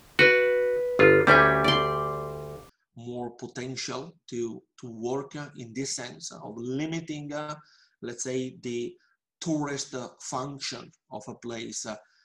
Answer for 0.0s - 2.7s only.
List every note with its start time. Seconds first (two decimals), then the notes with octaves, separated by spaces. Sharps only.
0.19 F#4 B4
0.99 G1 F4
1.27 D2 G3 C#4 G4 G#5
1.64 D5 C6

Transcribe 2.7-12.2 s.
more potential to, to work in this sense of limiting, uh, let's say, the tourist function of a place uh,